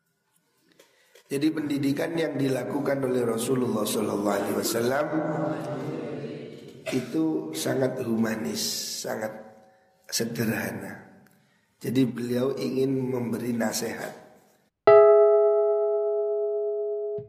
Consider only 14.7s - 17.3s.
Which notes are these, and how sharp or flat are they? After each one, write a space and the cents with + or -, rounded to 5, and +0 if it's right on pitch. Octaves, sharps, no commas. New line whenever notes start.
G#4 +0 E5 +0